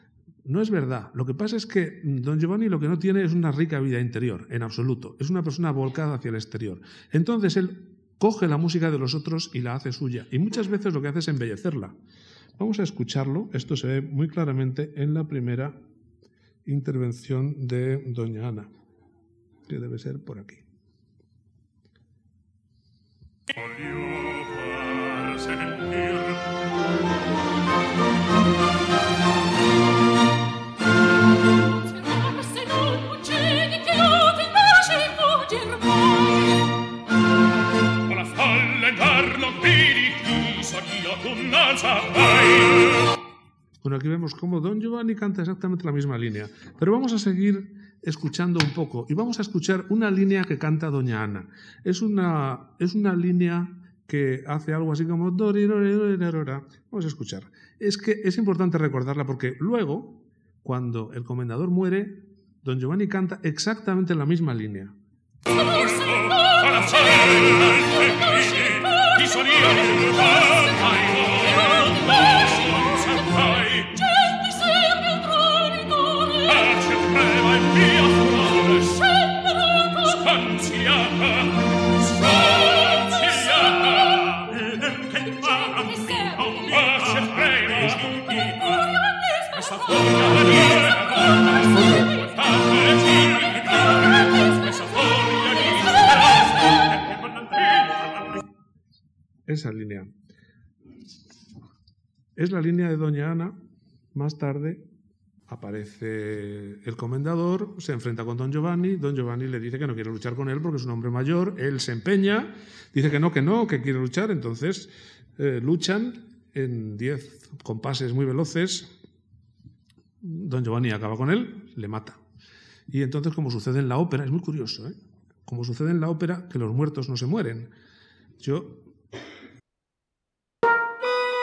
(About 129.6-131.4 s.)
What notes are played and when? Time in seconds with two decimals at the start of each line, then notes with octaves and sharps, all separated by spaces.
130.63 A#4
131.03 B4 D#6